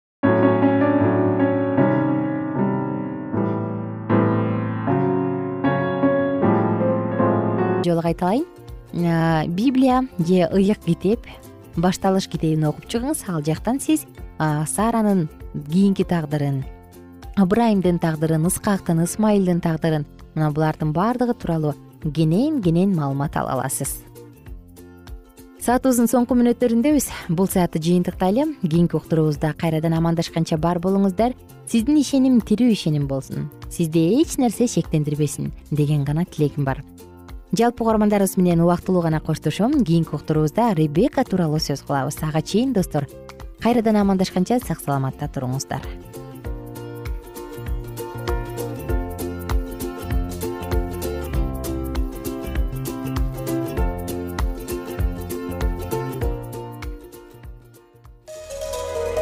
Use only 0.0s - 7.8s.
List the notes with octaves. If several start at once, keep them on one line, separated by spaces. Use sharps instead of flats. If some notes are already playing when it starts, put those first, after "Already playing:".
A2 F#3 C#4 C#5
C#4 C#5
C#4 C#5
D4 D5
A2 F#3
C#4 C#5
C3 D#3 G3 C#4 C#5
C3 D#3 G3
A2 E3 G3
A2 E3 G3 C4 C5
C#3 F#3
C#3 F#3 C#4 C#5
C#4 C#5
A2 F3 G3 G#3 G4
C4 C5
C#5
A2 F3 G#3 C4 C5
F#3 F#4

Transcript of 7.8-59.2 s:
жолу кайталайын библия же ыйык китеп башталыш китебин окуп чыгыңыз. Ал жактан сиз сааранын кийинки тагдырын ыбрайымдын тагдырын ыскактын ысмайылдын тагдырын мына булардын баардыгы тууралуу кенен кенен маалымат ала аласыз саатыбыздын соңку мүнөттөрүндөбүз бул саатты жыйынтыктайлы кийинки уктуруубузда кайрадан амандашканча бар болуңуздар. Сиздин ишеним тирүү ишеним болсун. Сизди эч нерсе шектендирбесин деген гана тилегим бар. Жалпы угармандарыбыз менен убактылуу гана коштошом. Кийинки уктуруубузда ребека тууралуу сөз кылабыз. Ага чейин достор кайрадан амандашканча сак саламатта туруңуздар